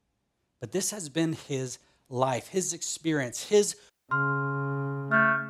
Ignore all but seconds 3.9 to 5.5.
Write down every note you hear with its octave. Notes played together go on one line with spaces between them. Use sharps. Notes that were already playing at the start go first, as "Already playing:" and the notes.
C#3 C6 F6
A3 F6 G6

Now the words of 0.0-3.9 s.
But this has been his life, his experience, his